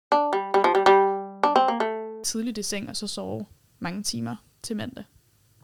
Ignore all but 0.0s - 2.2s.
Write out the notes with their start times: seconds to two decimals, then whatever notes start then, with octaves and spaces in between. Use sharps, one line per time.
0.12 D4
0.33 G3
0.54 G3
0.64 F3
0.75 G3
0.86 G3
1.43 D4
1.56 C4
1.68 A#3
1.80 A3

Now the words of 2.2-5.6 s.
tidligt i seng, og så sove mange timer til mandag.